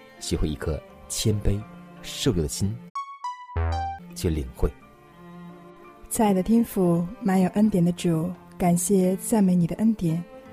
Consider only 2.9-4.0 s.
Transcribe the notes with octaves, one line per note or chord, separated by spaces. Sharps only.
C#6
B5
E2
G5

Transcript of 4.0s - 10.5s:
去领会。亲爱的天父，满有恩典的主，感谢赞美你的恩典，